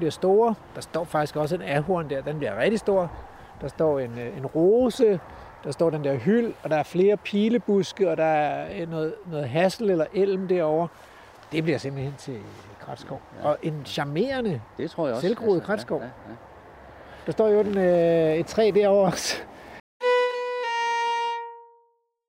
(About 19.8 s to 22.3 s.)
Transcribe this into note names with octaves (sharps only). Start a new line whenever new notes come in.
B4
B4
A#4